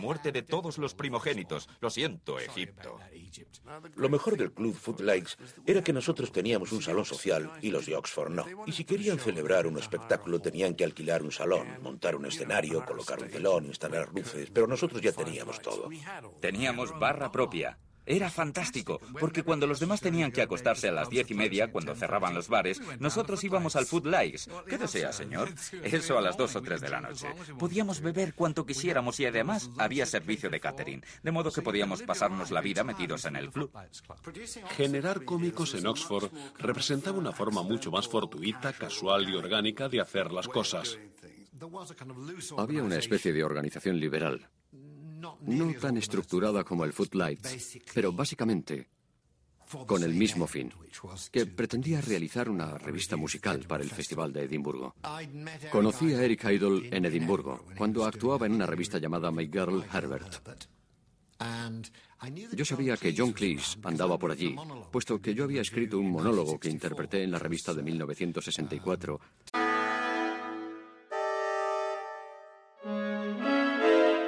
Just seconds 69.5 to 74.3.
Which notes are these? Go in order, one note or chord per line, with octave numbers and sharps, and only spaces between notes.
A2 B3
G4 A4 D5 D#5
G#3 C#5
B3 C#4 E5
E4 A4 C5 D#5 F5